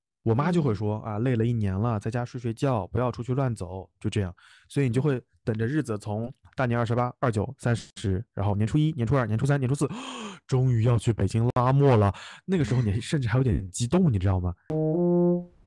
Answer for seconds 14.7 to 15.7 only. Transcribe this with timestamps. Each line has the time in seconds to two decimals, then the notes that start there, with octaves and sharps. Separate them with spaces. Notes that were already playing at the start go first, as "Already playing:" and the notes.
Already playing: D#3
14.94 F3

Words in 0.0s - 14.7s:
我妈就会说啊，累了一年了，在家睡睡觉，不要出去乱走，就这样。所以你就会等着日子从大年二十八、二九、三十，然后年初一、年初二、年初三、年初四，终于要去北京拉磨了。那个时候你甚至还有点激动，你知道吗？